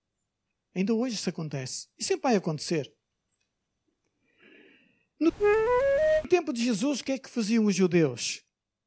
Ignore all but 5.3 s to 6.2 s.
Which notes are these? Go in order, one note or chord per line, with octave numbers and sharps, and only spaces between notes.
G#4
A4
B4
C#5
D#5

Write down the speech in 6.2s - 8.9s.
tempo de Jesus, o que é que faziam os judeus?